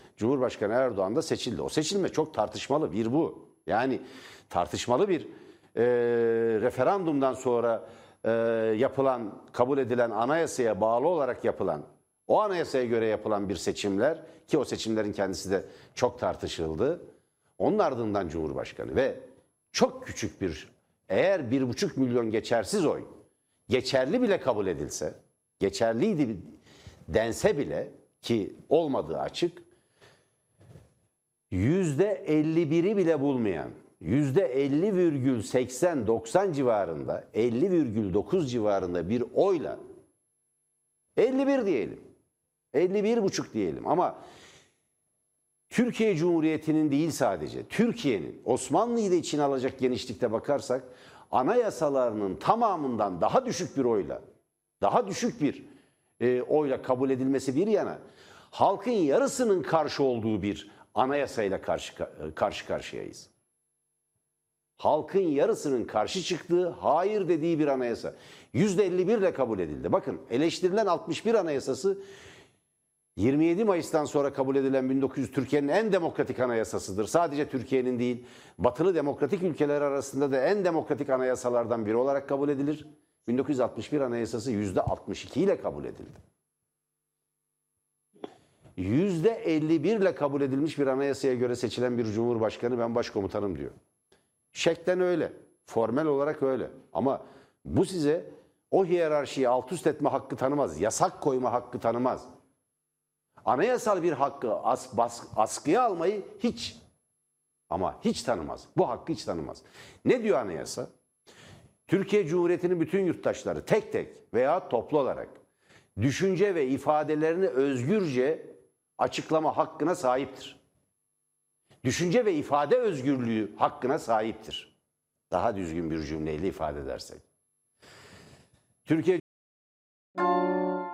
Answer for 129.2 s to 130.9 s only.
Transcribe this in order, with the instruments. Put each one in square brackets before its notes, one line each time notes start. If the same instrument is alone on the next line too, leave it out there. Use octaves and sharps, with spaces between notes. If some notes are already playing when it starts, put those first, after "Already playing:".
[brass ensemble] F#3 D4 [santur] F4 F5 A5